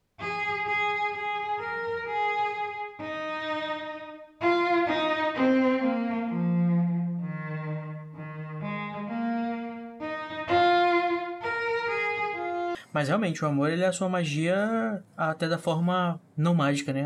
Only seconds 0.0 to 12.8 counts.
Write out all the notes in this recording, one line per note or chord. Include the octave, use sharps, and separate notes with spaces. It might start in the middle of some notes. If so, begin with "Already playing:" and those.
G#4
G#4
G#4
A#4
G#4
D#4
F4
D#4
C4
A#3
F3
D#3
D#3
G#3
A#3
D#4
F4
A#4
G#4
F4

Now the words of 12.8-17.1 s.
Mas realmente, o amor, ele é a sua magia até da forma não mágica, né?